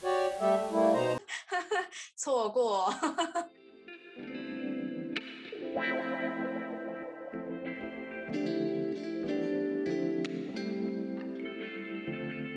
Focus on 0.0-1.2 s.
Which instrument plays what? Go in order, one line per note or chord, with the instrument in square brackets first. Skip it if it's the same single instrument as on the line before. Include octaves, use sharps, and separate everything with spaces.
[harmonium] F#4 G4 C#5 D5
G3 A3 G4 A4 E5
A3
G3 A3 A#3 E4
B2 D#4 C5 A#5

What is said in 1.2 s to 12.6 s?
错过。